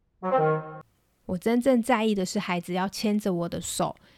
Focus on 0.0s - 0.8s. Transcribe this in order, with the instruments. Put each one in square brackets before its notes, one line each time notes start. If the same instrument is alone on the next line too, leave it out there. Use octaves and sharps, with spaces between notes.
[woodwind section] F#3
C4
D#3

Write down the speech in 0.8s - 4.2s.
我真正在意的是孩子要牵着我的手，